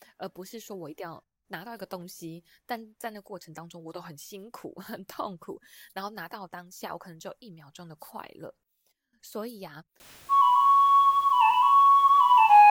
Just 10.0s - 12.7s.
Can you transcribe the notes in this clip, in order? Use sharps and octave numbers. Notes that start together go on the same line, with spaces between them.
C#6
B5
C#6
B5
A5
B5
C#6
B5
A5
G#5